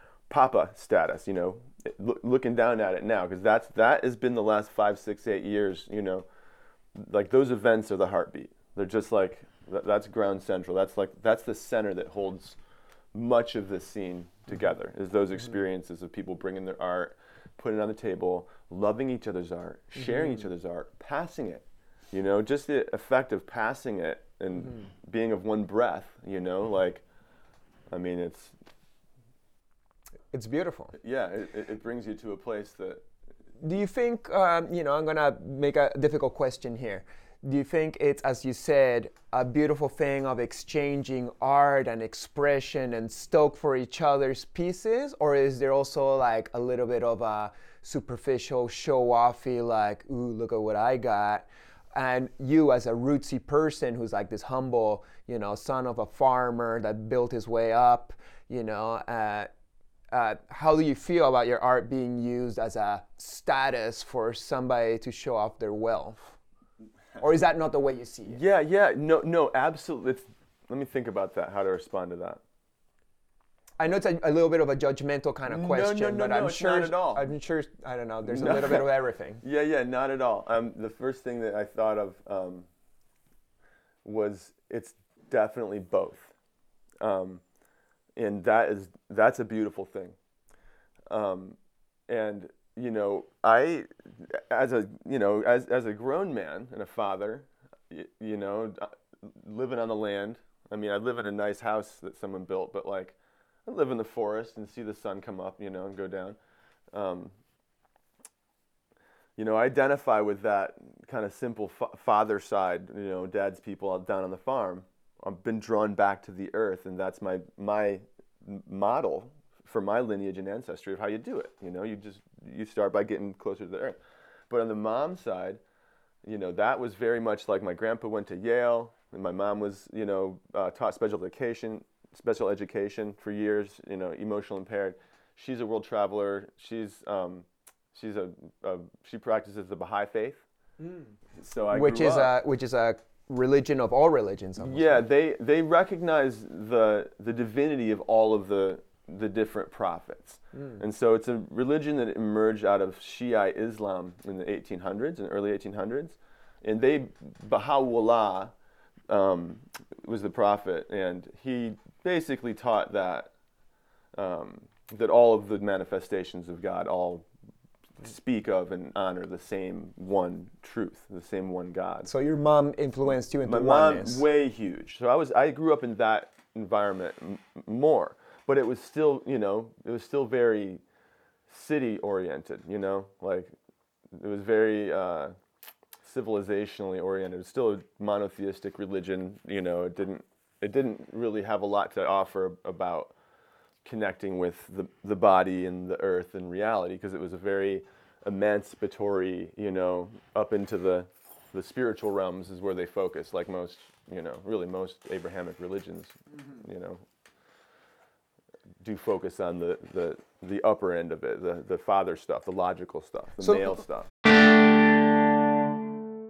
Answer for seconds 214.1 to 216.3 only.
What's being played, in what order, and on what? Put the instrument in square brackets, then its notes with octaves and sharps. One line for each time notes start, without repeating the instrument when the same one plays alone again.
[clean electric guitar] D3 D4 G4 [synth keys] A3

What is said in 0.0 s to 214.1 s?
Papa status, you know, loo- looking down at it now, because that's that has been the last five, six, eight years, you know, like those events are the heartbeat. They're just like th- that's ground central. That's like that's the center that holds much of the scene together. Is those mm-hmm. experiences of people bringing their art, putting it on the table, loving each other's art, mm-hmm. sharing each other's art, passing it. You know, just the effect of passing it and mm-hmm. being of one breath. You know, like, I mean, it's It's beautiful. yeah, it, it brings you to a place that Do you think, um, you know, I'm going to make a difficult question here. Do you think it's, as you said, a beautiful thing of exchanging art and expression and stoke for each other's pieces? Or is there also like a little bit of a superficial show offy, like, ooh, look at what I got? And you, as a rootsy person who's like this humble, you know, son of a farmer that built his way up, you know, uh, uh, how do you feel about your art being used as a status for somebody to show off their wealth? Or is that not the way you see it? yeah, yeah, no, no, absolutely. It's, let me think about that. How to respond to that. I know it's a, a little bit of a judgmental kind of question, no, no, but no, I'm it's sure not at all. I'm sure I don't know. There's a little bit of everything. Yeah, yeah, not at all. Um, the first thing that I thought of um, was it's definitely both, um, and that is that's a beautiful thing. Um, and you know, I, as a you know, as as a grown man and a father, you, you know, living on the land. I mean, I live in a nice house that someone built, but like, I live in the forest and see the sun come up, you know, and go down. Um, you know, I identify with that kind of simple fa- father side, you know, dad's people out down on the farm. I've been drawn back to the earth, and that's my my model for my lineage and ancestry of how you do it. You know, you just you start by getting closer to the earth. But on the mom side, you know, that was very much like my grandpa went to Yale, and my mom was, you know, uh, taught special education, special education for years. You know, emotional impaired. She's a world traveler. She's um, she's a, a she practices the Baha'i faith. So I which is up- a which is a religion of all religions. Almost. yeah, they they recognize the the divinity of all of the the different prophets, and so it's a religion that emerged out of Shiite Islam in the 1800s, in the early 1800s, and they Baha'u'llah um, was the prophet, and he basically taught that um, that all of the manifestations of God all speak of and honor the same one truth, the same one God So your mom influenced you into my mom oneness. way huge so i was i grew up in that environment m- more but it was still you know it was still very city oriented you know like it was very uh, civilizationally oriented. It was still a monotheistic religion. You know, it didn't it didn't really have a lot to offer about connecting with the the body and the earth and reality because it was a very emancipatory. You know, up into the the spiritual realms is where they focus, like most, you know, really most Abrahamic religions, mm-hmm. you know, do focus on the, the, the upper end of it, the, the father stuff, the logical stuff, the So male stuff.